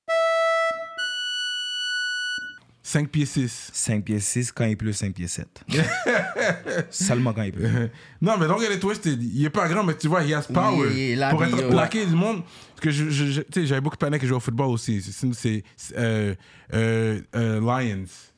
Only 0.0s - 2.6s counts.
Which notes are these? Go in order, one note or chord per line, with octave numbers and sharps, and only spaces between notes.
E5
F#6